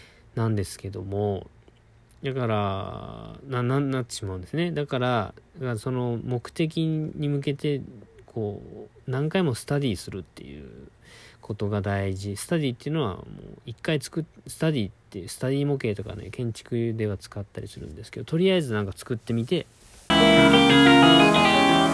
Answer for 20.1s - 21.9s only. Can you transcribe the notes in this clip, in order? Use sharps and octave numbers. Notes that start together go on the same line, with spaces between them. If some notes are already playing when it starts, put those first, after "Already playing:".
Already playing: C#2 E3 E4
A#3
C#3
A#3 G4
C#3 G#4
F4 A#4
E3 G#4
G#3 G#4
E2 G#4
G4
C#4
E3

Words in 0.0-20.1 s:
なんですけども、だから、な、な、なってしまうんですね。だから、だからその目的に向けてこう、何回もスタディするっていうことが大事。スタディっていうのはもう一回作っ、スタディってスタディ模型とかね、建築では使ったりするんですけど、とりあえずなんか作ってみて、